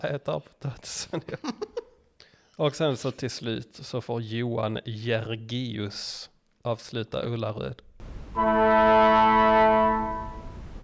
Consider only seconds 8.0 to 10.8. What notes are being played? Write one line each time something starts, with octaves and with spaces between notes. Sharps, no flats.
A3 E4 A4 B5